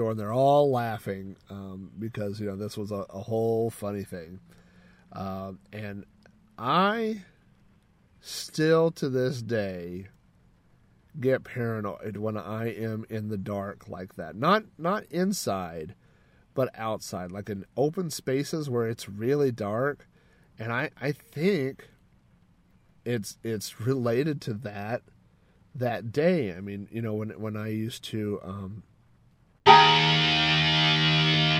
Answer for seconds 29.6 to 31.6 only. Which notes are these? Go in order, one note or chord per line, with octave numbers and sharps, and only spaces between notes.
D#2 G#4 G5 A5 A#5